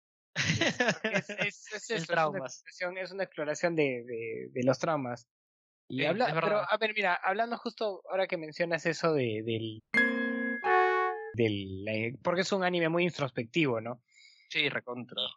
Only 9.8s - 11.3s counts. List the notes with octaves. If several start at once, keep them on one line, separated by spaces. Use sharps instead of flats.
A#3 C4 G#6 C7
F#4 A4 G#5